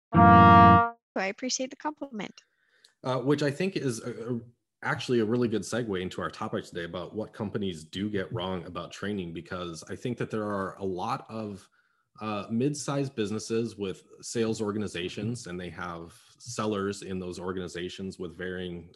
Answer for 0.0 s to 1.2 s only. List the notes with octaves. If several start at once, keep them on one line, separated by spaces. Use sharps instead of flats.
F#2 A2 E3 A#3